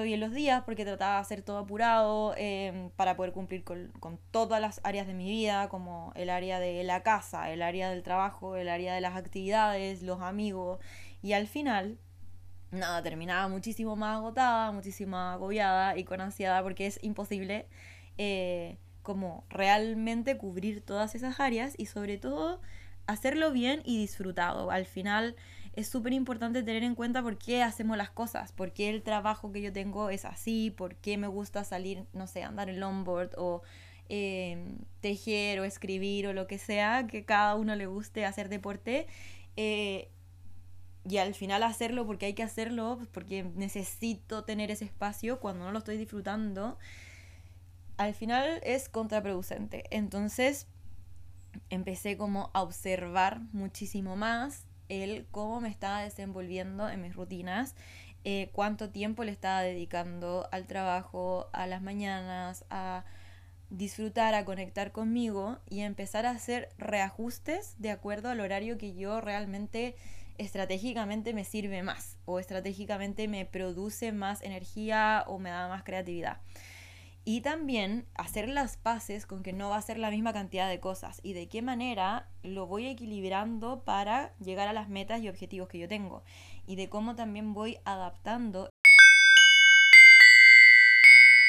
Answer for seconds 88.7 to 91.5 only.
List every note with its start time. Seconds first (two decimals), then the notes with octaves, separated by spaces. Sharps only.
88.85 C#7
88.99 G6
89.37 F#7
89.93 C7
90.20 B6
91.04 C#7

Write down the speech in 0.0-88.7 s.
bien los días porque trataba de hacer todo apurado em, para poder cumplir con, todas las áreas de mi vida, como el área de la casa, el área del trabajo, el área de las actividades, los amigos. Y al final, nada, terminaba muchísimo más agotada, muchísimo agobiada y con ansiedad porque es imposible eh, como realmente cubrir todas esas áreas y sobre todo hacerlo bien y disfrutado. Al final es súper importante tener en cuenta por qué hacemos las cosas, por qué el trabajo que yo tengo es así, por qué me gusta salir, no sé, andar en longboard o em, tejer o escribir o lo que sea, que cada uno le guste hacer deporte. Eh, y al final hacerlo porque hay que hacerlo, porque necesito tener ese espacio cuando no lo estoy disfrutando, al final es contraproducente. Entonces, empecé como a observar muchísimo más el cómo me estaba desenvolviendo en mis rutinas, eh, cuánto tiempo le estaba dedicando al trabajo, a las mañanas, a disfrutar, a conectar conmigo y empezar a hacer reajustes de acuerdo al horario que yo realmente estratégicamente me sirve más o estratégicamente me produce más energía o me da más creatividad. Y también hacer las paces con que no va a ser la misma cantidad de cosas y de qué manera lo voy equilibrando para llegar a las metas y objetivos que yo tengo. Y de cómo también voy adaptando